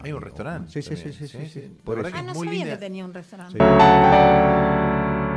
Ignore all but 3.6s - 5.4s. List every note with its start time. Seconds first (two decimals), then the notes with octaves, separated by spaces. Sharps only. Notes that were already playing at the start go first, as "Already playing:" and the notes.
Already playing: D2 C#3 F#3 A3 C#5 E5
3.79 F#5 A5
4.04 G5
4.12 D5 F#5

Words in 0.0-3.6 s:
Hay un restaurante. Sí, sí, sí, sí, sí, Ah, no es muy sabía linda. que tenía un restaurante.